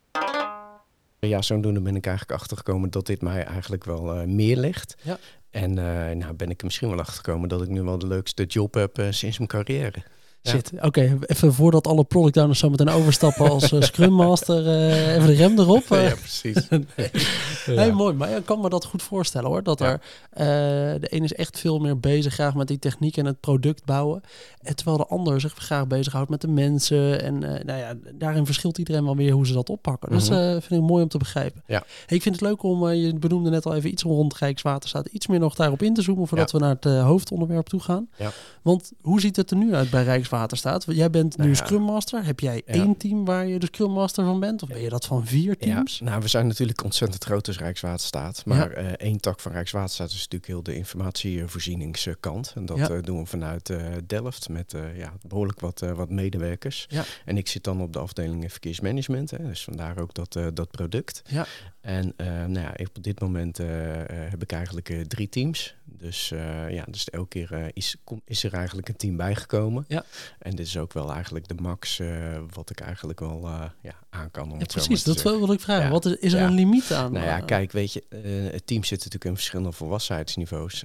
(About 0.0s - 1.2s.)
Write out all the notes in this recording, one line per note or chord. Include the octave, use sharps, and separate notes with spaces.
D#3
G3
C#4
D4
G#3